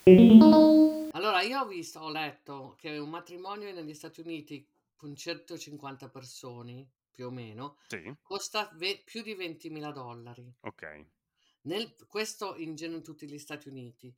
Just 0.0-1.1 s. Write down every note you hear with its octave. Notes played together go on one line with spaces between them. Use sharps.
F#3
A#3
A3
D#4
D#4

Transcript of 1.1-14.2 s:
Allora, io ho visto, ho letto che un matrimonio negli Stati Uniti con 150 persone, più o meno, sì. costa ve- più di 20.000 dollari. ok Nel- questo in genere in tutti gli Stati Uniti.